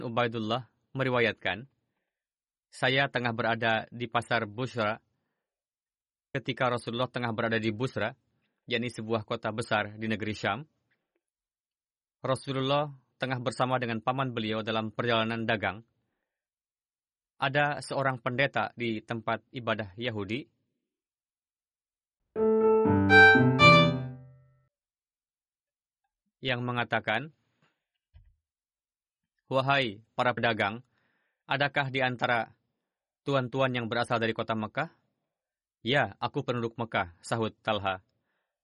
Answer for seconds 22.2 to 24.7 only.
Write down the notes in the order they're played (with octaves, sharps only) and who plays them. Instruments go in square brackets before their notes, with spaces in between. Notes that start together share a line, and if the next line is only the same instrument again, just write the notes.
[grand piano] A3
A4
G2
[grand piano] A4 [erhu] G5
[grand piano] C3
[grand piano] E2 [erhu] D5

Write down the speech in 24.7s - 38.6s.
yang mengatakan, Wahai para pedagang, adakah di antara tuan-tuan yang berasal dari kota Mekah? Ya, aku penduduk Mekah, sahut Talha.